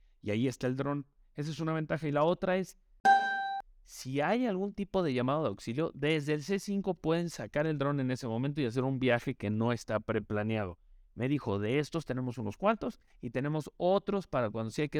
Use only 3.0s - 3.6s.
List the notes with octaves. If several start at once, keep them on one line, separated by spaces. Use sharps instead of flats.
G5